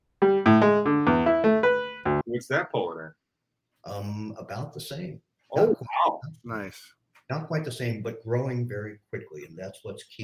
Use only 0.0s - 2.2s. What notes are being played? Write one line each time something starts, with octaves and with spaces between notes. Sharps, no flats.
G3
A2
G#3
D3
E2
E4
A3
B4
D2